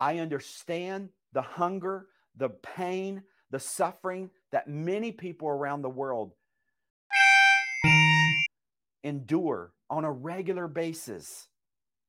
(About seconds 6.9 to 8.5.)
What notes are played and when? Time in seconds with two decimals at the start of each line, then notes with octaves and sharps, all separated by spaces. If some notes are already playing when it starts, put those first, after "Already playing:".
7.13 G5 C7 C#7 E7
7.84 D#3 A#5 D7 E7 F7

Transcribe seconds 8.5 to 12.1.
endure on a regular basis.